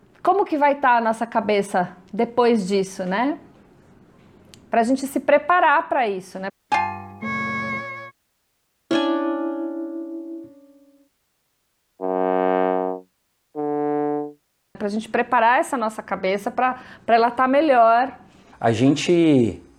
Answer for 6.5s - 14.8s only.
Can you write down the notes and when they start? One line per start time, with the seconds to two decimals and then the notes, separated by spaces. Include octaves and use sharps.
6.72 G2 F4 G4 G#5
7.22 F#1 A#2 A3 C#5
8.91 C#4 D4 E4 G#5
12.02 F#2
13.56 D3